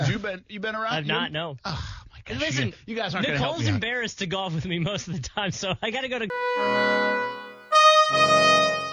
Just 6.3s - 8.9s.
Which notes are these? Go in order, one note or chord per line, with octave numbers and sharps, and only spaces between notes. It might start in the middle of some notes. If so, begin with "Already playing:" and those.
Already playing: B4
B2 G#3 C#4
D#5
F#2 C#3 E3 G#3 D#5